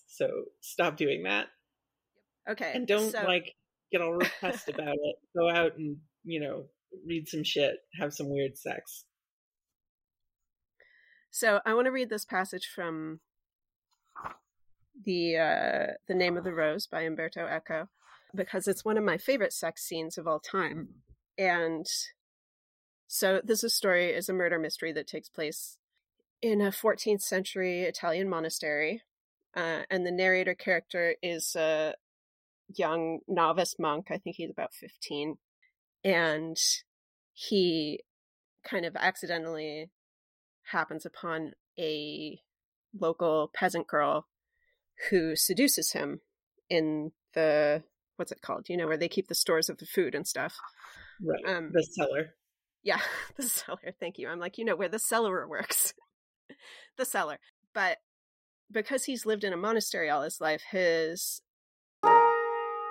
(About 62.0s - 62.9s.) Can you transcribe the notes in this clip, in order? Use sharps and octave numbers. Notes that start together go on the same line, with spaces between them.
G#4 A#4 A#5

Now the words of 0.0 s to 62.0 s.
So stop doing that. Okay. And don't so... like get all repressed about it. Go out and, you know, read some shit, have some weird sex. So I want to read this passage from the uh, the Name of the Rose by Umberto Eco because it's one of my favorite sex scenes of all time. And so this is story is a murder mystery that takes place in a 14th century Italian monastery, uh, and the narrator character is a young novice monk. I think he's about 15, and he kind of accidentally happens upon a local peasant girl who seduces him in the what's it called? You know, where they keep the stores of the food and stuff. Right. Um, the cellar. Yeah, the cellar. Thank you. I'm like, you know, where the cellarer works. the cellar. But because he's lived in a monastery all his life, his